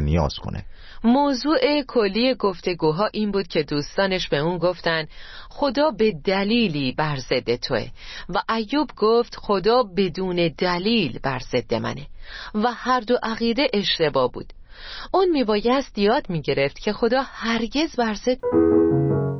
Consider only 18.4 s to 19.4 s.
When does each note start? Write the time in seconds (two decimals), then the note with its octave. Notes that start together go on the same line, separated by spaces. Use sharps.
18.43 B4
18.52 E2 G#4
18.71 E2
18.91 C#3
19.10 F#2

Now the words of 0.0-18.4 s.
نیاز کنه. موضوع کلی گفتگوها این بود که دوستانش به اون گفتن خدا به دلیلی بر ضد توه. و ایوب گفت خدا بدون دلیل بر ضد منه. و هر دو عقیده اشتباه بود. اون میبایست یاد می‌گرفت که خدا هرگز بر